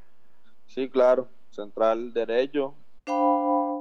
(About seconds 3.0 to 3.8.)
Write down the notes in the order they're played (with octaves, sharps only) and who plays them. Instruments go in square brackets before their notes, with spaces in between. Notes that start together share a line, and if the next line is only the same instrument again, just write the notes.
[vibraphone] D4 C5 F5 G5 B5